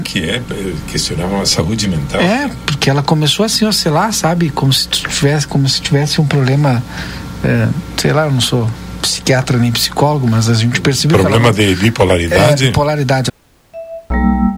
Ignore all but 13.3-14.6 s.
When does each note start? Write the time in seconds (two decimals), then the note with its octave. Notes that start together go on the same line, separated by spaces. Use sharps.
13.74 E5
14.10 B1 G3 A#3 E6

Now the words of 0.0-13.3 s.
que é? Questionavam a saúde mental? É, porque ela começou assim, oscilar, sabe? Como se tivesse, como se tivesse um problema. É, sei lá, eu não sou psiquiatra nem psicólogo, mas a gente percebeu problema de bipolaridade. É, bipolaridade,